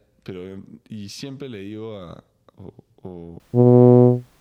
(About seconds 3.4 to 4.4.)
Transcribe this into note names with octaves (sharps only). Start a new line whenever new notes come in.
B2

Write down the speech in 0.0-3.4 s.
pero y siempre le digo a